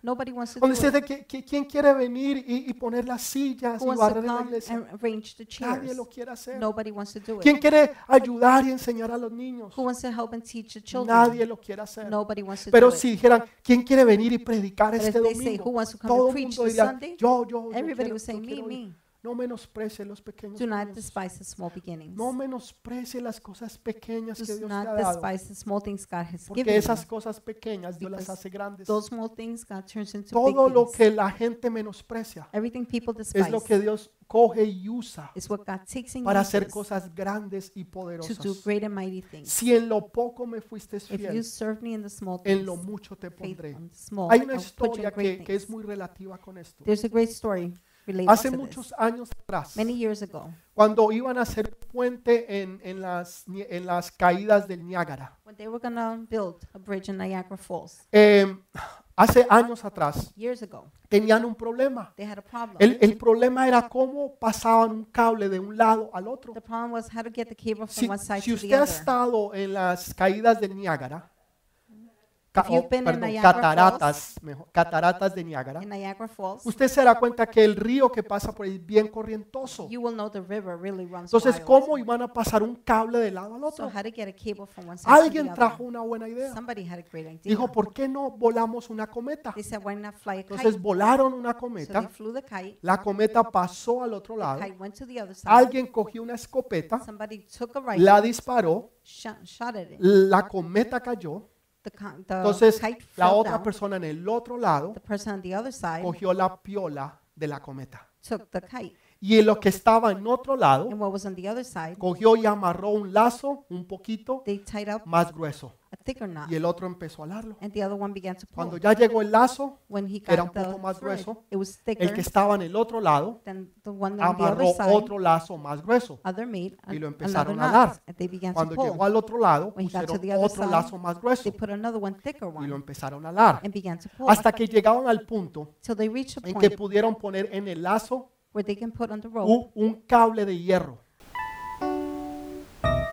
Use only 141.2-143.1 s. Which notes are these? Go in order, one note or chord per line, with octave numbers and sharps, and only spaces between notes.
A5 B5
D4 F#4
A#1 D#2 B2 D#5 E5 D6 A#6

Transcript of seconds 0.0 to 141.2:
Nobody wants to do Cuando dice, it. de que- que- ¿quién quiere venir y, y poner las sillas Who y wants to barrer en la come iglesia? and arrange the Nadie chairs? lo quiere hacer. Nobody wants to do ¿Quién it. quiere ayudar y enseñar a los niños? Who wants to help and teach the children? Nadie lo quiere hacer. Nobody wants to Pero do it. si dijeran, ¿quién quiere venir y predicar But este if they say, domingo? Who wants to come Todo and el preach mundo this diría, Sunday? yo, yo, yo Everybody quiero, will say, yo Me, quiero ir". me. No menosprecie los pequeños Do not despise the small beginnings. No menosprecie las cosas pequeñas que Dios te ha dado. despise the small things God has Porque given esas cosas pequeñas Dios las hace grandes. Those small things God turns into Todo big lo things. que la gente menosprecia Everything people es despise lo que Dios coge y usa is what God takes and para hacer uses cosas grandes y to do poderosas. great and mighty things. Si en lo poco me fuiste If you fiel, serve me in the small en things, lo mucho te faith pondré. on the small, Hay una will put you in historia great que, que es things. muy relativa con esto. There's a great story Hace muchos años atrás, Many years ago, cuando iban a hacer puente en, en las, en las caídas del Niágara, when they were going to build a bridge in Niagara Falls, eh, hace años atrás, years ago, tenían un problema. they had a problem. El, el problema era cómo pasaban un cable de un lado al otro. The problem was how to get the cable from Si, one side si to usted ha estado en las caídas del Niágara, ca- If you've o, been in perdón, cataratas, mejor, cataratas de Niágara, Falls, usted se dará cuenta que el río que pasa por ahí es bien corrientoso. you will know the river really runs Entonces, wild. ¿cómo iban a pasar un cable de lado al So otro? how to get a cable from one side to the Alguien trajo una buena idea. Somebody had a great idea. Dijo, ¿por qué no volamos una cometa? Said? Entonces volaron una so cometa, the kite. la cometa pasó al otro lado, alguien cogió una escopeta, Somebody took a rifle, la disparó, la cometa cayó, The, co- the entonces la otra down. persona en el otro lado The person on the other side cogió la piola de la cometa. took the kite. Y en lo que estaba en otro lado, And what was on the other side, cogió y amarró un lazo un poquito they tied up más grueso. a thicker knot. Y el otro empezó a alarlo. And the other one began to pull. Cuando ya llegó el lazo, When he era un poco más thread, grueso, it was el thicker que estaba en el otro lado than the one on the amarró other side. otro lazo más grueso. Other made y lo an- empezaron a knot. dar. And they began to Cuando pull. llegó al otro lado, When he got to pusieron the other otro side, lazo más grueso They put another one thicker y lo one empezaron a alar. and began to pull. Hasta que llegaron al punto Till they reached a en que point pudieron poner en el lazo where they can put on the rope un, un cable de hierro.